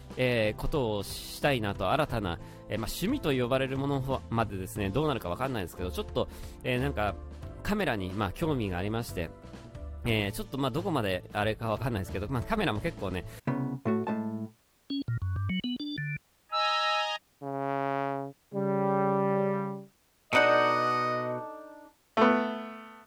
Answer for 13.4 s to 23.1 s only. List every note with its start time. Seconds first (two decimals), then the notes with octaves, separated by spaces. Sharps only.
13.47 C2 C#3 B3
13.85 A2 A3 F#4
14.07 A2 G#3 A5
14.90 C#4
15.08 A#2
15.22 F#2
15.36 G2
15.50 F#3
15.64 B3
15.80 D4
15.98 D3
16.52 D#5 G#5 A#5 E6
17.42 C#3
18.54 C#3 G3
20.33 B2 D4 D#4 A4 D#5 F#5
22.17 A3 B3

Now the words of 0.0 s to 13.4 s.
えー、ことをしたいなと、新たな、えー、まあ趣味と呼ばれるものまでですね、どうなるかわかんないですけど、ちょっと、えー、なんか、カメラに、まあ、興味がありまして、えー、ちょっとまあどこまであれかわかんないですけど、まあカメラも結構ね、